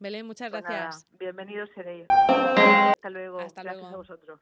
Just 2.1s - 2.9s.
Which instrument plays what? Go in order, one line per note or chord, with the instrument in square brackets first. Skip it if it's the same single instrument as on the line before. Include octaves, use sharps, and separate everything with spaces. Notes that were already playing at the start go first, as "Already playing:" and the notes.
Already playing: [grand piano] G5
[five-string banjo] C4
G#3